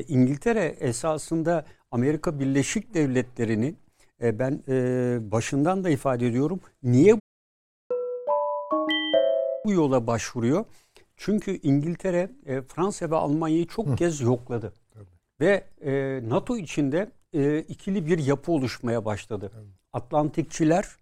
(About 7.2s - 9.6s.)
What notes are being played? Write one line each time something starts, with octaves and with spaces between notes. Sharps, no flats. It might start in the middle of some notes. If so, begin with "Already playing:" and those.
B4
D5 A5 B5
D#4 D#5 C#6
D#4 B6 G7
C5 C#5 E5